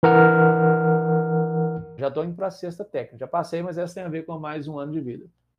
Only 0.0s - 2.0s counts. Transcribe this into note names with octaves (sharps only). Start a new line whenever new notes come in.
E3 A#4 F#5 F6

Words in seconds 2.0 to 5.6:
Já estou indo para a sexta técnica, já passei, mas essa tem a ver com mais um ano de vida.